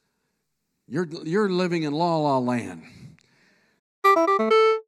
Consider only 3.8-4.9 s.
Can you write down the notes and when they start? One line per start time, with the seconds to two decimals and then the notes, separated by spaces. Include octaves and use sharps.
4.05 G4
4.16 E4
4.27 G4
4.39 A3
4.50 A4